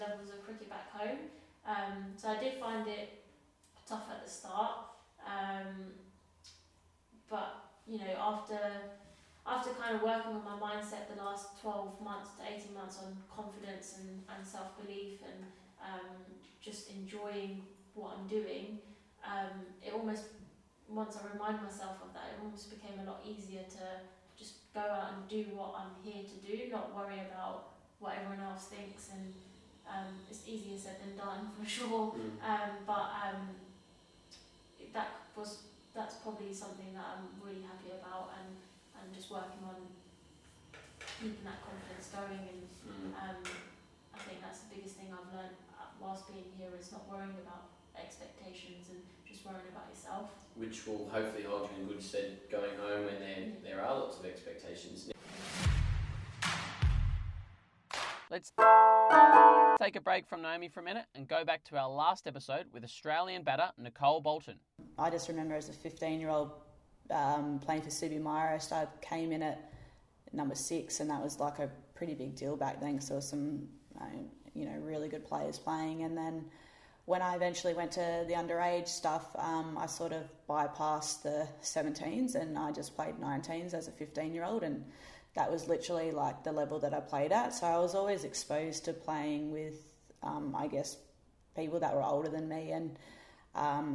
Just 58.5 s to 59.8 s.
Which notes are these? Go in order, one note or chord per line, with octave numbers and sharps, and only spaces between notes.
A3 C5 E5
D4 D#4 F#5
A3 B4 G#5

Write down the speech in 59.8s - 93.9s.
take a break from Naomi for a minute and go back to our last episode with Australian batter Nicole Bolton. I just remember as a 15 year old um, playing for Subi Myrost, I came in at number six, and that was like a pretty big deal back then because there was some, uh, you know, really good players playing. And then when I eventually went to the underage stuff, um, I sort of bypassed the 17s and I just played 19s as a 15 year old. And that was literally like the level that I played at. So I was always exposed to playing with, um, I guess, people that were older than me. And um,